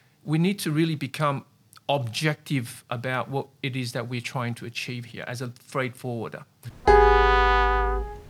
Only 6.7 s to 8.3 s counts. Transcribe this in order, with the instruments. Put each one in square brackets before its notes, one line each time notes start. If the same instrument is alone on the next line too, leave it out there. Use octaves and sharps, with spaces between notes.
[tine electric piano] G#1 G4 [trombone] B3 [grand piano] G#4